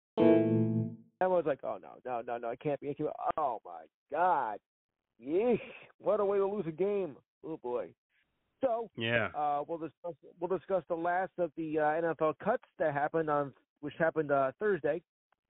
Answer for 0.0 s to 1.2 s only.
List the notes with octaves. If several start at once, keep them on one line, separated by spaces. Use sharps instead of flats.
A#2 E3 A3